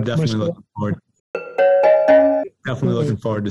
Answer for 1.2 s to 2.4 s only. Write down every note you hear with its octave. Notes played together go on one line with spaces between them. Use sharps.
B4
B4 C#5 F#5
B4 D#5 G#5
C#4 D#5 G#5